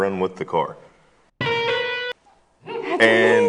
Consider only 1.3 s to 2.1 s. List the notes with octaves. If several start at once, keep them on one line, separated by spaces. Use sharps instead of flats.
B4
A#4
B4